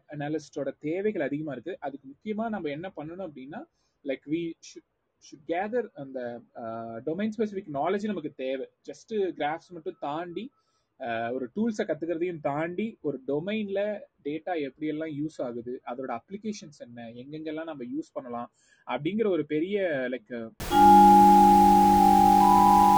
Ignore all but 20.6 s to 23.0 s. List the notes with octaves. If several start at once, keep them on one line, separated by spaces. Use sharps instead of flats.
G3 D4 F4 G#5
G5
G5
G#5
B5
G#5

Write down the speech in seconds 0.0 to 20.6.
அனாலிஸ்டோட தேவைகள் அதிகமாக இருக்கு. அதுக்கு முக்கியமாக நம்ம என்ன பண்ணணும் அப்படின்னா லைக் வி ஷுட் கேதர் அந்த டொமைன் ஸ்பெசிஃபிக் நாலேஜ் நமக்கு தேவை. ஜஸ்ட் கிராஃப்ஸ் மட்டும் தாண்டி uh, ஒரு டூல்ஸை கத்துக்கிறதையும் தாண்டி ஒரு டொமைன்ல டேட்டா எப்படியெல்லாம் யூஸ் ஆகுது அதோட அப்ளிகேஷன்ஸ் என்ன எங்கெங்கெல்லாம் நம்ம யூஸ் பண்ணலாம் அப்படிங்கிற ஒரு பெரிய லைக்